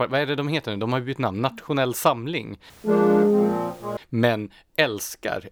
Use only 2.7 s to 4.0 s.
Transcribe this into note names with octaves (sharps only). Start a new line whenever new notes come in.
F3 G#3 A#3 D4
A#2 F3 C4
A#2 G#3